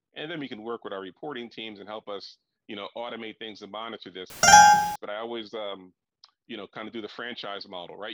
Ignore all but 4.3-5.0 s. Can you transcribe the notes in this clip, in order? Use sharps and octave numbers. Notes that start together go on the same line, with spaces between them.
F5 G5 G#5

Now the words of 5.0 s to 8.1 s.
But I always, um, you know, kind of do the franchise model, right?